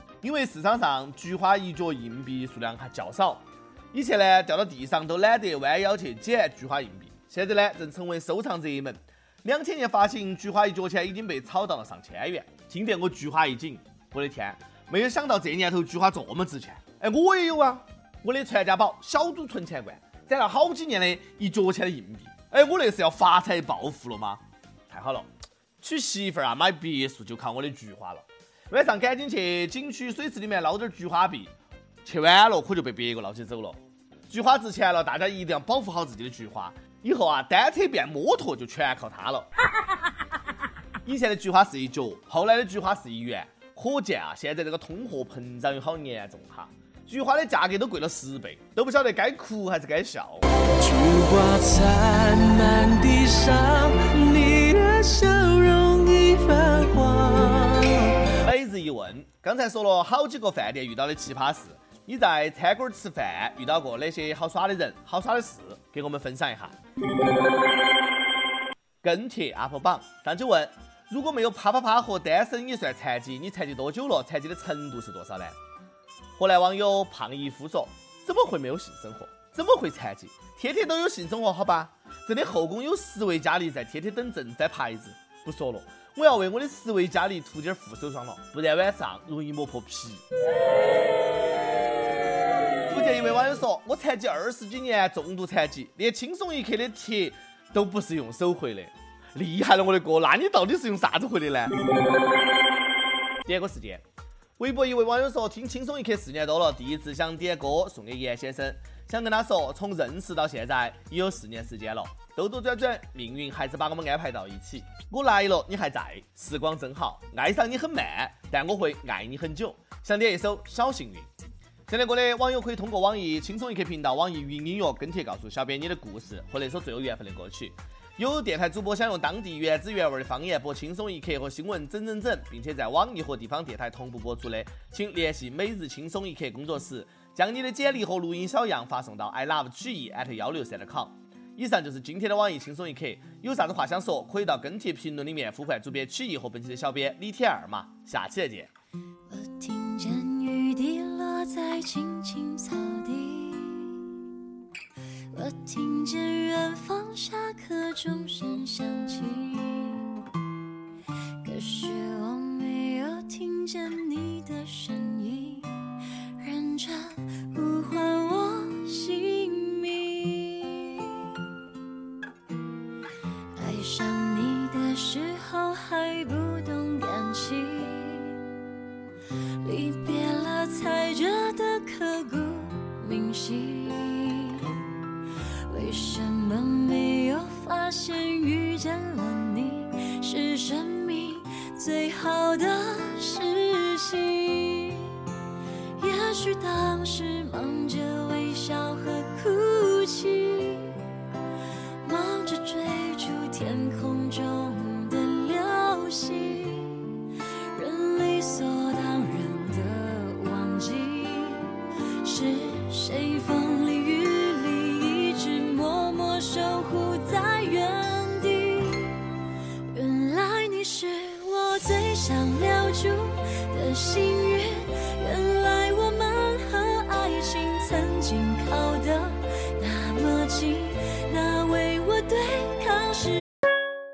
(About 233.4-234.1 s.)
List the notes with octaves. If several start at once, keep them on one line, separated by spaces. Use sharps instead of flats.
C#5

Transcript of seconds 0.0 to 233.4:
因为市场上菊花一角硬币数量还较少，以前呢掉到地上都懒得弯腰去捡菊花硬币，现在呢正成为收藏热门。两千年发行菊花一角钱已经被炒到了上千元，听得我菊花一紧，我的天，没有想到这年头菊花这么值钱。哎，我也有啊，我的传家宝小猪存钱罐，攒了好几年的一角钱的硬币。哎，我那是要发财暴富了吗？太好了，娶媳妇儿啊，买别墅就靠我的菊花了。晚上赶紧去景区水池里面捞点菊花币，去晚了可就被别个捞起走了。菊花值钱了，大家一定要保护好自己的菊花。以后啊，单车变摩托就全靠它了。以前的菊花是一角，后来的菊花是一元，可见啊，现在这个通货膨胀有好严重哈。菊花的价格都贵了十倍，都不晓得该哭还是该笑。菊花残满地伤，你的笑容已泛黄。每日一问，刚才说了好几个饭店遇到的奇葩事。你在餐馆吃饭遇到过哪些好耍的人、好耍的事？给我们分享一下。跟帖 UP 榜上去问：如果没有啪啪啪和单身也算残疾，你残疾多久了？残疾的程度是多少呢？河南网友胖姨夫说：怎么会没有性生活？怎么会残疾？天天都有性生活，好吧？这里后宫有十位佳丽在天天等朕翻牌子。不说了，我要为我的十位佳丽涂点护手霜了，不然晚上容易磨破皮。福建一位网友说：“我残疾二十几年，重度残疾，连轻松一刻的贴都不是用手绘的，厉害了，我的哥！那你到底是用啥子绘的呢？”点个时间，微博一位网友说：“听轻松一刻四年多了，第一次想点歌送给严先生，想跟他说，从认识到现在已有四年时间了，兜兜转转，命运还是把我们安排到一起。我来了，你还在，时光真好，爱上你很慢，但我会爱你很久。想点一首《小幸运》。”现在过的网友可以通过网易轻松一刻频道、网易云音乐跟帖告诉小编你的故事和那首最有缘分的歌曲。有电台主播想用当地原汁原味的方言播《轻松一刻》和新闻整整整，并且在网易和地方电台同步播出的，请联系每日轻松一刻工作室，将你的简历和录音小样发送到 i love 曲艺 at 幺六三 .com。以上就是今天的网易轻松一刻，有啥子话想说，可以到跟帖评论里面呼唤主编曲艺和本期的小编李天二嘛。下期再见。我听见雨滴落在青青草地。我听见远方下课钟声响起。许当时忙着